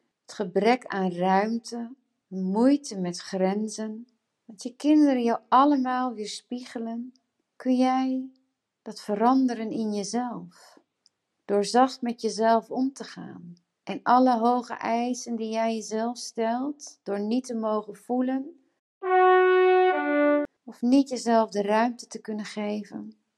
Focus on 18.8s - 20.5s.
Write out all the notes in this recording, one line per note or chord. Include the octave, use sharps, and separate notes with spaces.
F#4
D4